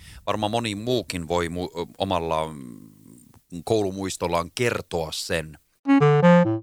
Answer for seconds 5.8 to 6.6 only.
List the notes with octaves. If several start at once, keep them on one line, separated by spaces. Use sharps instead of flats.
C#4
D3
F3
A2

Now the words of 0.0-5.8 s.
varmaan moni muukin voi mu- omalla koulumuistollaan kertoa sen,